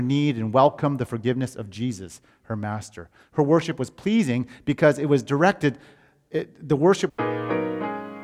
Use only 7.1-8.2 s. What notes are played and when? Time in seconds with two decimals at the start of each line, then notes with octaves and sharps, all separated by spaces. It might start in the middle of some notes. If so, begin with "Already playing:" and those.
7.18 A#2 A#3 D#4 G#4 B4
7.49 F#3 B3 D#4 A#4 C#5
7.81 G#3 C#4 G#4